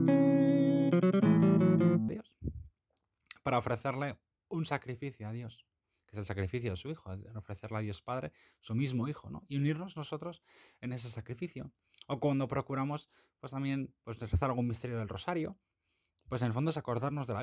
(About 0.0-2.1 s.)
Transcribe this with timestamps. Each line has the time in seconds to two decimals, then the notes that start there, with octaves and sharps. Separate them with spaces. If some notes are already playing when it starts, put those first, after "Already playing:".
Already playing: C3 E3
0.08 C#4
0.93 F3
1.03 F#3
1.13 G3
1.22 A2 E3 G#3
1.42 G3
1.60 F#3
1.80 F3